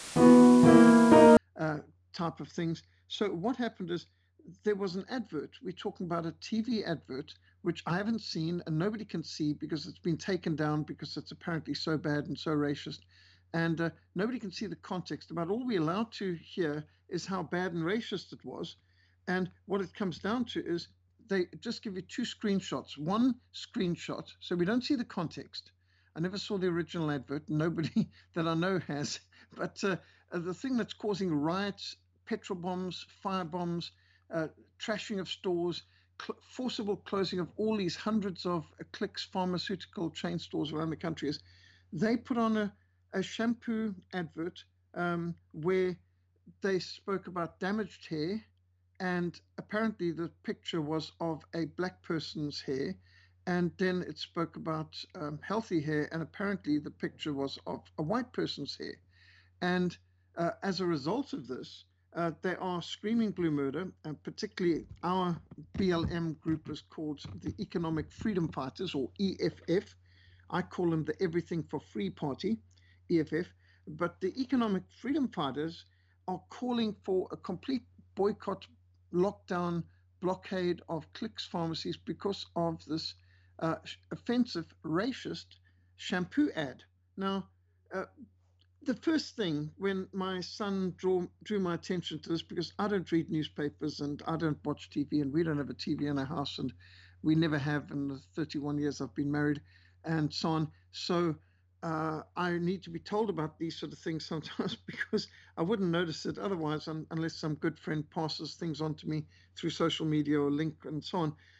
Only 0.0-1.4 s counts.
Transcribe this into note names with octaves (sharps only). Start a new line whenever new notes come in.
E3 B3 F#4
E3 A#3 E4
A#3 D#4 A#4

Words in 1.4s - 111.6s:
uh, type of things. So what happened is there was an advert. We're talking about a TV advert, which I haven't seen and nobody can see because it's been taken down because it's apparently so bad and so racist. And uh, nobody can see the context. About all we're allowed to hear is how bad and racist it was. And what it comes down to is they just give you two screenshots. One screenshot, so we don't see the context. I never saw the original advert. Nobody that I know has. But uh, the thing that's causing riots, petrol bombs, fire bombs, uh, trashing of stores, cl- forcible closing of all these hundreds of uh, Clicks pharmaceutical chain stores around the country is they put on a, a shampoo advert um, where they spoke about damaged hair, and apparently the picture was of a black person's hair. And then it spoke about um, healthy hair, and apparently the picture was of a white person's hair. And uh, as a result of this, uh, they are screaming blue murder, and particularly our BLM group is called the Economic Freedom Fighters, or EFF. I call them the Everything for Free Party, EFF. But the Economic Freedom Fighters are calling for a complete boycott, lockdown, blockade of Clicks pharmacies because of this uh, offensive, racist shampoo ad. Now, uh, the first thing when my son drew drew my attention to this because I don't read newspapers and I don't watch TV and we don't have a TV in our house and we never have in the 31 years I've been married. and so on. So uh, I need to be told about these sort of things sometimes because I wouldn't notice it otherwise un- unless some good friend passes things on to me through social media or link and so on.